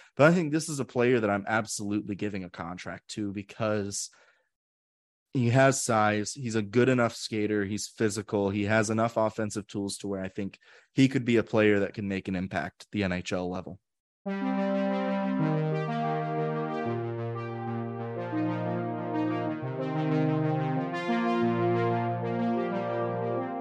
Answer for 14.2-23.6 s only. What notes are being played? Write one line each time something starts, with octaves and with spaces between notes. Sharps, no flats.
G3
C4
G3
G3
C4
G3
G3
D#3
D#3
G4
A#3
D#3
A#3
D#3
A#3
G4
A#2
A#2
A#2
G4
A#2
A#2
A#2
A#2
F3
D#4
F3
A#3
F3
F3
D#4
A#3
D#3
C3
C4
D#3
D#3
D#3
D#3
D#3
F3
F4
A#3
F4
A#2
A#2
A#3
F3
A#2
A#3
A#3
G4
G3
G4
G3
A#3
C4